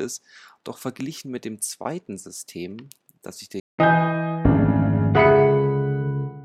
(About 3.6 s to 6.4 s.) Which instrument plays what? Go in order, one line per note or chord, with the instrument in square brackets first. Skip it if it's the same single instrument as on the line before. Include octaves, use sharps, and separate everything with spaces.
[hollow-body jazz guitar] E3 [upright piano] D#5 G#5 G6
[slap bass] G#1 F2 A3 [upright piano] C#3 D4
[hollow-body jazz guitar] C#2 G#4 E5 [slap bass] D3 [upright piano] F#5 B5 C#7